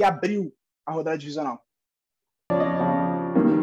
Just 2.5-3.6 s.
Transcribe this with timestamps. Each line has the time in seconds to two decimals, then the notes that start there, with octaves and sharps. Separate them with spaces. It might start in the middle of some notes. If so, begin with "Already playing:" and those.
Already playing: F2 C#3 F3 C#5 D5
2.60 D#5
2.79 F2 C#3 F3
3.35 G2 D#3 F#3 A#3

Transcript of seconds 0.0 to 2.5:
abriu a rodada divisional?